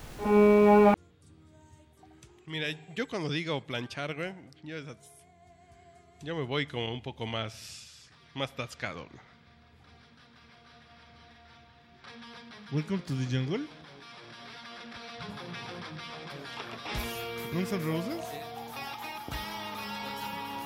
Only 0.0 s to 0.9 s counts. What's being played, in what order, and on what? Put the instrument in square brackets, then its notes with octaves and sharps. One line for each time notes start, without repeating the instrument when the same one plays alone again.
[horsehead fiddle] G#3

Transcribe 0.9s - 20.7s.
Mira, yo cuando digo planchar, güey, yo, yo me voy como un poco más, más tascado. Welcome to the jungle. Guns N' Roses.